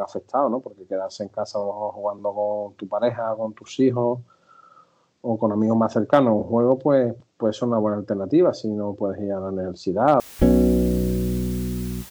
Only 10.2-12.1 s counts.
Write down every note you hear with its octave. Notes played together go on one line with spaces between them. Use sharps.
B1 B2 C#4